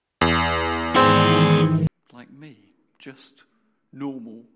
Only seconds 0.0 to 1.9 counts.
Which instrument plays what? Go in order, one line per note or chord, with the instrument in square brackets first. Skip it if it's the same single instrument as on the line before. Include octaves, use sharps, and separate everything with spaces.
[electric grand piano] E2
[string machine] G#2 D#3 E3 [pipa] C4 [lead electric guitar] G#4 D5